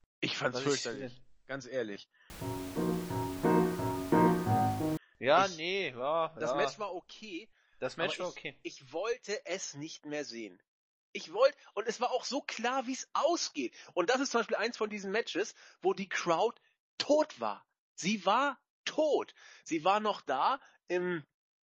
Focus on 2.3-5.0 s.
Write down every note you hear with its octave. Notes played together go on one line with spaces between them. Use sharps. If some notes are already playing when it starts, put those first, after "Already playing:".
F#2
F3 A#3 D#4 F#4
F#2
F3 A#3 D#4 F#4
F#2
F3 A#3 D#4 F#4
G#1
D#3